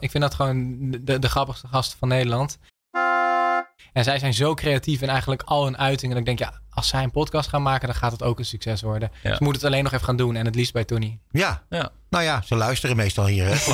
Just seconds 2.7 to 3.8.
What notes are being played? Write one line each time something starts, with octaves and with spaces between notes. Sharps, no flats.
C4 F4 F5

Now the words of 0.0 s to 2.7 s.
Ik vind dat gewoon de, de grappigste gasten van Nederland.